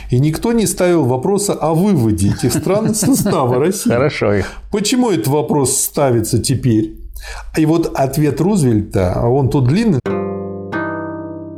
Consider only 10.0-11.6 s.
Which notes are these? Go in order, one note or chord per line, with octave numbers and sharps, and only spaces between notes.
G2 F3
E3 D4 D#4